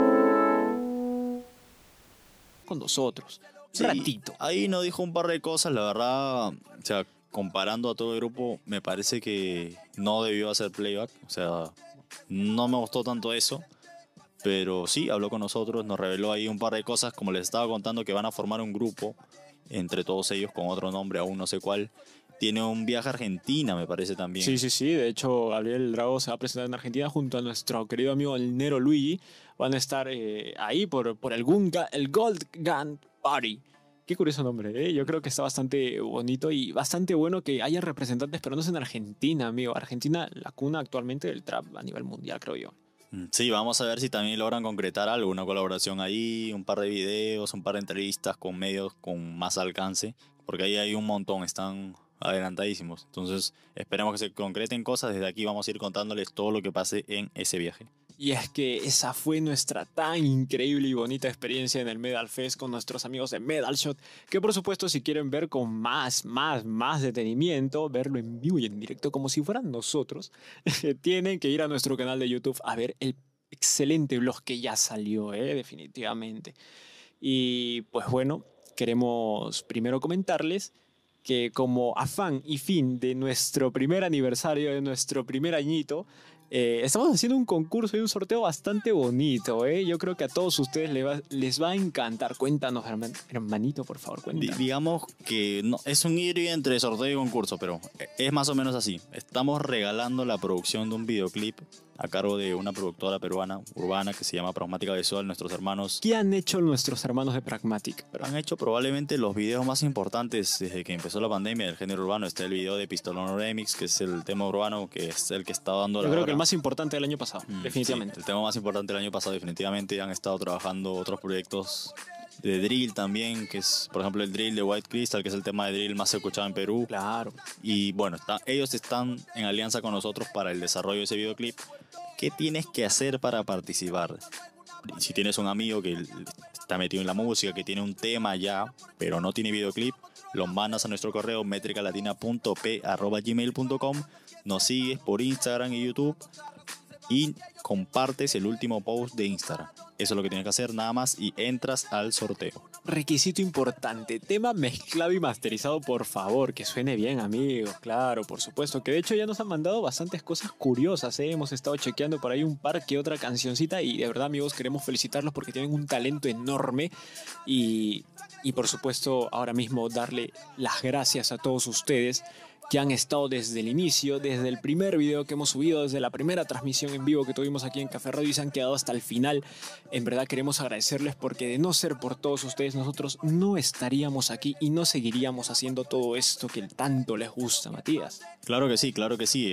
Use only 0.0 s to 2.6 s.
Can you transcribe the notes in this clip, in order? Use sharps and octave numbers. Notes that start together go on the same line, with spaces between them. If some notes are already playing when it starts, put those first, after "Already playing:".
Already playing: G#3 C4 C#4 E4 A4
B3